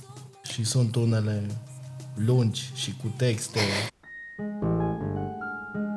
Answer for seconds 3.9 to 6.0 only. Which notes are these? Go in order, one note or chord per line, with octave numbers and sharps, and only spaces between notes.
A#6
G#3
A1
G#5
G1
F#5
F6
G#3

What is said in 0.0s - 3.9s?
Și sunt unele lungi și cu texte.